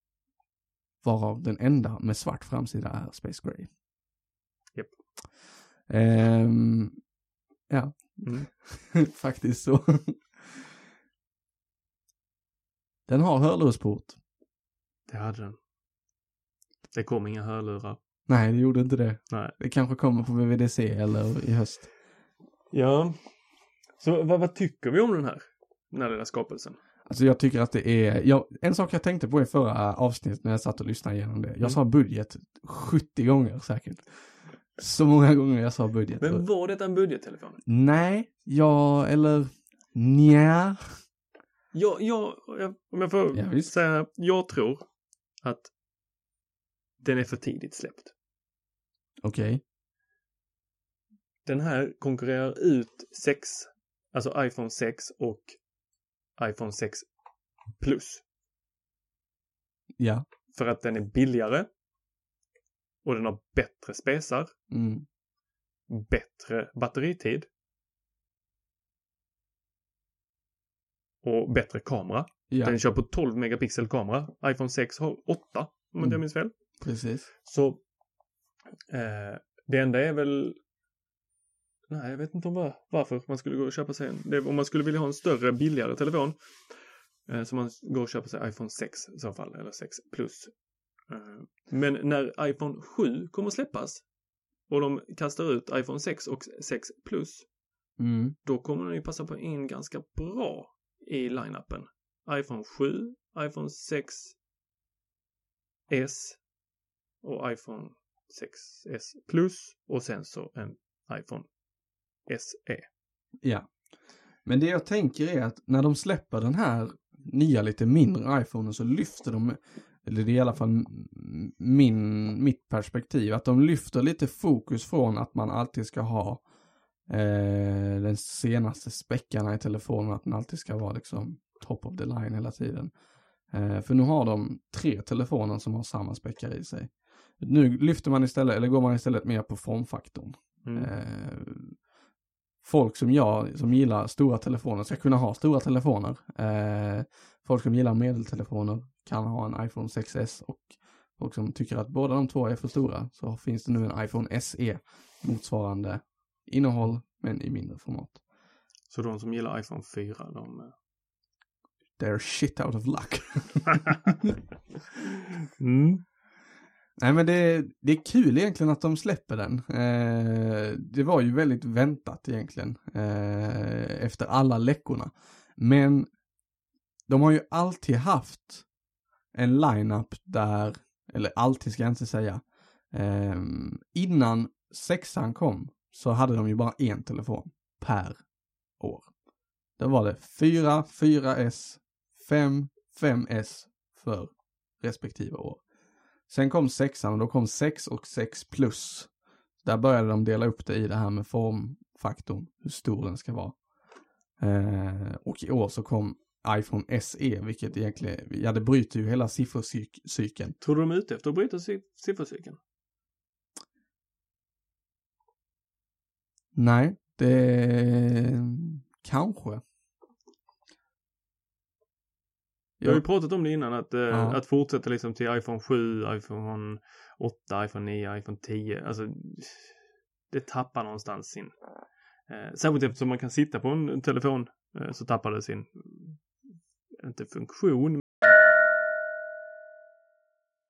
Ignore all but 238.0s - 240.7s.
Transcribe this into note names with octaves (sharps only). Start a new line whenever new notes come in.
D#5 E5 F6 F#6 A6 A#6